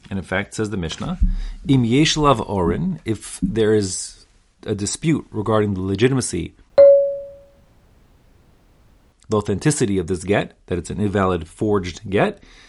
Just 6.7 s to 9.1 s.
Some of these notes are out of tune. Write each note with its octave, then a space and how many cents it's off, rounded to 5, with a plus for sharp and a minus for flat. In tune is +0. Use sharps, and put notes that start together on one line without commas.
C#5 +15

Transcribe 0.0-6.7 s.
And in fact, says the Mishnah, Im Yeshlav Orin, if there is a dispute regarding the legitimacy,